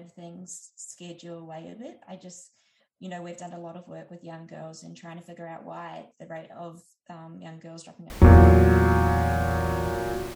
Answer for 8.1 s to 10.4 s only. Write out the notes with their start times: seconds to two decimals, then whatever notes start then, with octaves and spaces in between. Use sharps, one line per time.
8.22 E2 A#2 F#3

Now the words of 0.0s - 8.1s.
of things scared you away a bit i just you know, we've done a lot of work with young girls and trying to figure out why the rate of um, young girls dropping